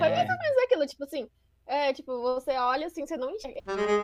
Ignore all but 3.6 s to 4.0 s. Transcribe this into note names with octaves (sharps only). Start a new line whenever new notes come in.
G3
G#3
G#3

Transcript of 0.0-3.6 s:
foi mais ou menos aquilo, tipo assim, é, tipo, você olha assim, você não enxerga.